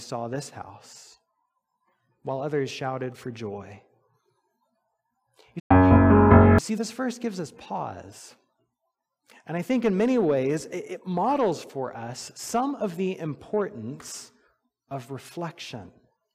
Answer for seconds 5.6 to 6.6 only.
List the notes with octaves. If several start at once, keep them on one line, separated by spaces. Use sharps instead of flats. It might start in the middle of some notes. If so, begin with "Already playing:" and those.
F#2
F#1
G#3
F#1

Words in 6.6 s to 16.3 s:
see, this verse gives us pause. And I think in many ways it models for us some of the importance of reflection